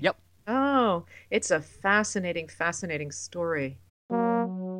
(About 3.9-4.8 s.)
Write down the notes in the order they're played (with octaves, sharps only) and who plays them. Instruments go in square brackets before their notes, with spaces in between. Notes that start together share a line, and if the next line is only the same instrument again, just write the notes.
[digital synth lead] F#3 [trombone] A#3